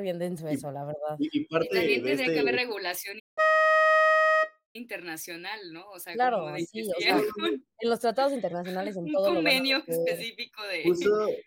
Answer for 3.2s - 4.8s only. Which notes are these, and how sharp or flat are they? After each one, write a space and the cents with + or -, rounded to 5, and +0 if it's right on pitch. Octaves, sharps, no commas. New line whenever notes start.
D#5 +15